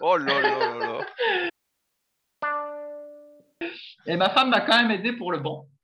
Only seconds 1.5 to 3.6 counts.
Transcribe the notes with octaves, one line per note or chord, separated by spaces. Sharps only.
D4